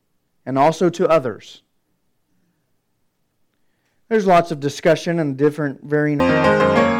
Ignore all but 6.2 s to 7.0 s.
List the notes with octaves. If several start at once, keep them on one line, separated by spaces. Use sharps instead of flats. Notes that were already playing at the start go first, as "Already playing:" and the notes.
Already playing: F2 C5
D#3
G#3 C5
F#2 C5
A#3 C#5